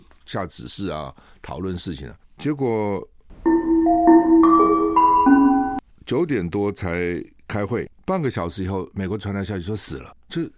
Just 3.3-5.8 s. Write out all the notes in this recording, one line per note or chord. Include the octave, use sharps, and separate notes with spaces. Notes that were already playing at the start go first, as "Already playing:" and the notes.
E4
F5
E4
D6
G#4
B5
C#4